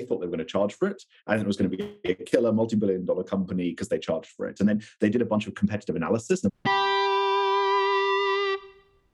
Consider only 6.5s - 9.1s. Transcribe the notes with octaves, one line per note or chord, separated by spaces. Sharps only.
G4 B5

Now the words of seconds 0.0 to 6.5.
thought they were going to charge for it, and it was going to be a killer multi-billion-dollar company because they charged for it. And then they did a bunch of competitive analysis and